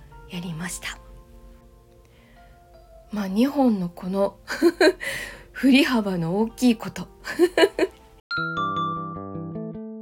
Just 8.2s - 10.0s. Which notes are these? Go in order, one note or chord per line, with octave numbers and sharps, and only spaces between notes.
F6
E3 E6
G2 D6
E3 D6
G2
G2
E3
A3
A3